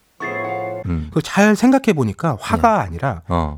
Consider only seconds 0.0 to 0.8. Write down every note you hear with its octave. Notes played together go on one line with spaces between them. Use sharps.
A2 F3 B3 E4 G#4 C#6 A6 C7
F5 F#5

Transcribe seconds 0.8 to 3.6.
음. 그걸 잘 생각해 보니까 화가 아니라 어.